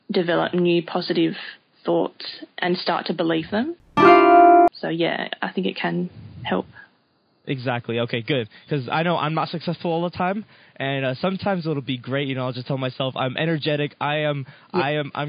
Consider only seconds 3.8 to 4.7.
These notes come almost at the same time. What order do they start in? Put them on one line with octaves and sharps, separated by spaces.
D4 E4 G4 F4 F5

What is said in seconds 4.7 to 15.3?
So yeah, I think it can help. Exactly. Okay, good. Because I know I'm not successful all the time, and uh, sometimes it'll be great. You know, I'll just tell myself I'm energetic. I am. Yeah. I am. I'm